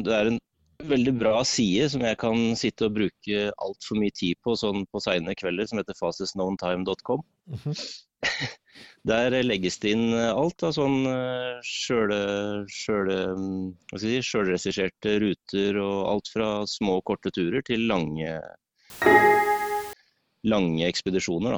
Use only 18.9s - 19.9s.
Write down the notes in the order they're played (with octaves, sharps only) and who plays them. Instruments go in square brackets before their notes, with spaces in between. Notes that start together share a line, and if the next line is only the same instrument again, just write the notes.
[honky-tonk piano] G#4 A#6